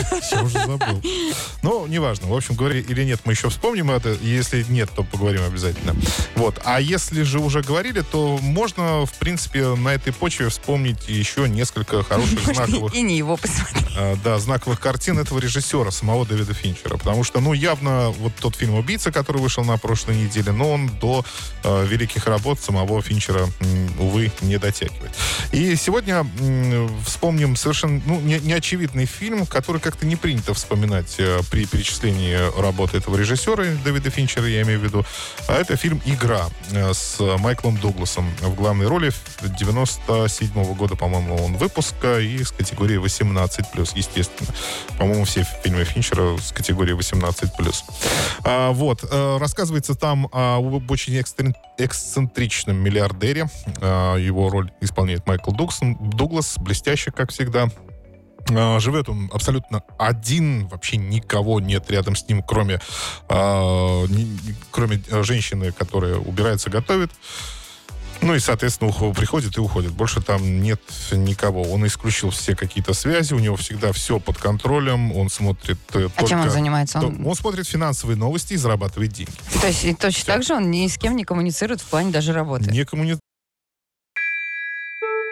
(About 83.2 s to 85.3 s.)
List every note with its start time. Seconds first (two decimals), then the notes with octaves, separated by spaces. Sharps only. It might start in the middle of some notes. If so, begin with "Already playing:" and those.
84.16 G#6 B6 D7
85.02 A4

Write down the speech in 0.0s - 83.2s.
Я уже забыл. Ну, неважно. В общем, говорили или нет, мы еще вспомним это. Если нет, то поговорим обязательно. Вот. А если же уже говорили, то можно, в принципе, на этой почве вспомнить еще несколько хороших Можно знаковых и не его посмотреть. а, да, знаковых картин этого режиссера, самого Дэвида Финчера. Потому что, ну, явно вот тот фильм «Убийца», который вышел на прошлой неделе, но он до э, великих работ самого Финчера, увы, не дотягивает. И сегодня вспомним совершенно ну, не, неочевидный фильм, который как-то не принято вспоминать э, при перечислении работы этого режиссера, Дэвида Финчера, я имею в виду. А это фильм «Игра» э, с Майклом Дугласом в главной роли. 97 года, по-моему, он выпуска и с категории 18+, естественно. По-моему, все фильмы Финчера с категории 18+. А, вот. э, Рассказывается там об очень эксцентричном миллиардере. А, Его роль исполняет Майкл Дуглас, блестяще, как всегда. А, Живет он абсолютно один, вообще никого нет рядом с ним, кроме, а, кроме э, женщины, которая убирается, готовит. Ну и, соответственно, приходит и уходит. Больше там нет никого. Он исключил все какие-то связи, у него всегда все под контролем, он смотрит э, А чем он только- занимается? Он- Он смотрит финансовые новости и зарабатывает деньги. То есть точно так же он ни с кем не коммуницирует в плане даже работы? Не коммуни...